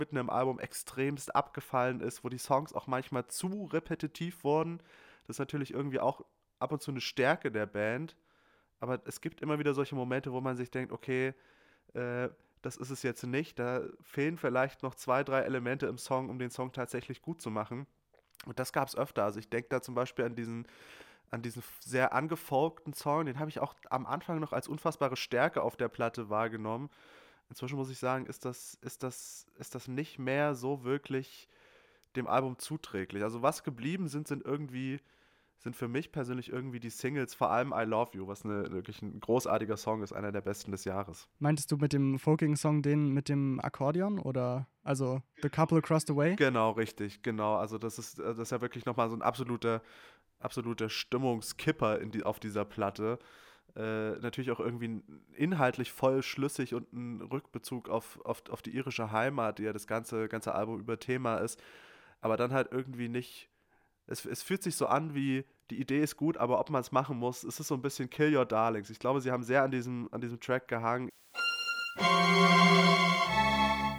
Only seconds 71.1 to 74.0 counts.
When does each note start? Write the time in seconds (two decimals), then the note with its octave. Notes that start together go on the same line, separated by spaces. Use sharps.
71.37 F6
71.97 F3 F#3 G4 F5 C6 C#6
73.29 C#2 E5 A5 C#6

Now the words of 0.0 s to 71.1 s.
mitten im Album extremst abgefallen ist, wo die Songs auch manchmal zu repetitiv wurden. Das ist natürlich irgendwie auch ab und zu eine Stärke der Band, aber es gibt immer wieder solche Momente, wo man sich denkt, okay, äh, das ist es jetzt nicht. Da fehlen vielleicht noch zwei, drei Elemente im Song, um den Song tatsächlich gut zu machen. Und das gab es öfter. Also ich denke da zum Beispiel an diesen, an diesen sehr angefolgten Song, den habe ich auch am Anfang noch als unfassbare Stärke auf der Platte wahrgenommen. Inzwischen muss ich sagen, ist das, ist das, ist das nicht mehr so wirklich dem Album zuträglich. Also was geblieben sind, sind irgendwie sind für mich persönlich irgendwie die Singles, vor allem I Love You, was eine, wirklich ein großartiger Song ist, einer der besten des Jahres. Meintest du mit dem Folking-Song den mit dem Akkordeon oder also The Couple Across the Way? Genau, richtig, genau. Also das ist, das ist ja wirklich nochmal so ein absoluter, absoluter Stimmungskipper die, auf dieser Platte. Äh, natürlich auch irgendwie inhaltlich voll schlüssig und ein Rückbezug auf, auf, auf die irische Heimat, die ja das ganze, ganze Album über Thema ist. Aber dann halt irgendwie nicht es, es fühlt sich so an wie, die Idee ist gut, aber ob man es machen muss, es ist so ein bisschen Kill Your Darlings. Ich glaube, sie haben sehr an diesem, an diesem Track gehangen.